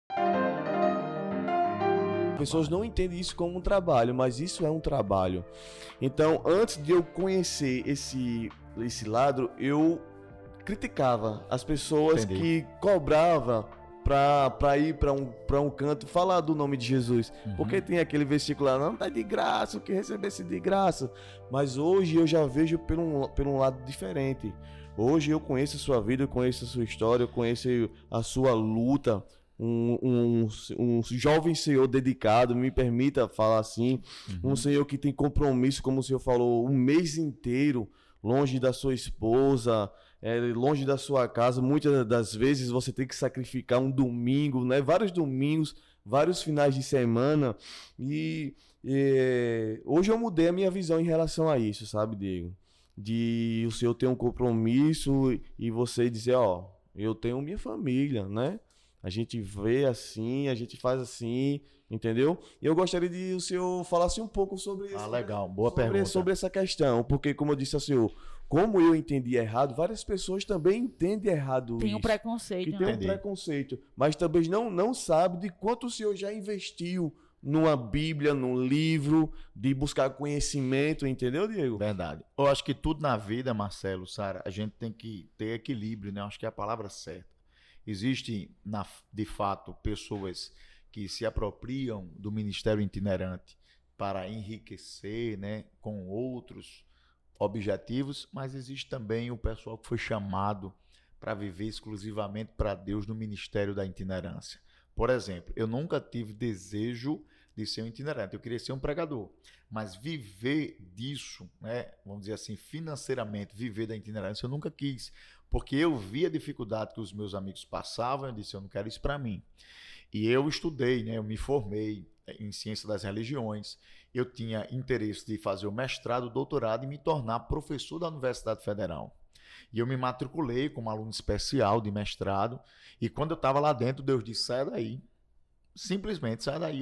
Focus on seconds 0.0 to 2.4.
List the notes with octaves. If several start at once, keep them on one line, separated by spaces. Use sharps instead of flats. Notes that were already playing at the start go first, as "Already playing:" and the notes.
G5
G3 F4 F5
D#4 D#5
F2 C5
D#3
D4 D5
G3 D#4 D#5
F4 F5
F2 D#4 D#5
D#3
G3
F2
F3 F4 F5
G#2
F3 G4 G5
G#2
F3